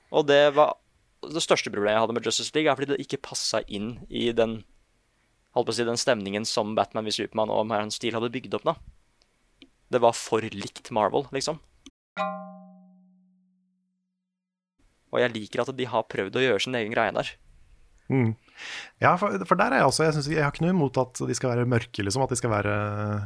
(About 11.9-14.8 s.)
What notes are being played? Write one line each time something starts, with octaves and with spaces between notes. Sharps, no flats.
F#3 D#5 G5 C6 D6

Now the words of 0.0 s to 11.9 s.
Og det var det største problemet jeg hadde med Justice League, er fordi det ikke passa inn i den holdt på å si, den stemningen som Batman v Supermann og Marion Steele hadde bygd opp. da. Det var for likt Marvel, liksom.